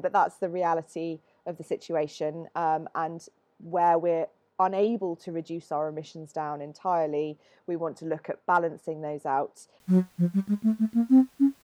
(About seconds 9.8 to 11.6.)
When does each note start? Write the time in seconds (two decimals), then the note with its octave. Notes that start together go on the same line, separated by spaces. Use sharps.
9.88 F#3
10.18 F3
10.34 G3
10.49 G#3
10.63 A3
10.79 A3
10.94 A#3
11.10 C4
11.40 C#4